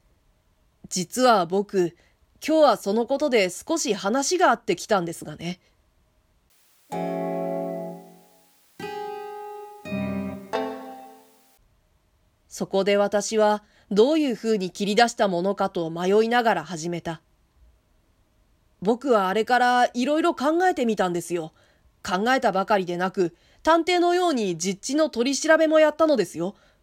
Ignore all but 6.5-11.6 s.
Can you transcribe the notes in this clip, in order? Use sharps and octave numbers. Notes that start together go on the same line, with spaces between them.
F3 A3 C#4 G4 D#5 E5 F#5 G#5
G4 G#4
F#2 C3 G3 D#5
A3 C4